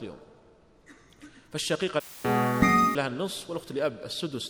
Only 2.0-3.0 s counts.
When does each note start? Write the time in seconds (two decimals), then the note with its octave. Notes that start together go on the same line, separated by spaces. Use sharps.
2.24 B2 G#3 F#4 G#4
2.62 F#3 A#3 C#4 D#6 A#6 C7 D7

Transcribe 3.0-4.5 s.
لها النصف والأخت لأب السدس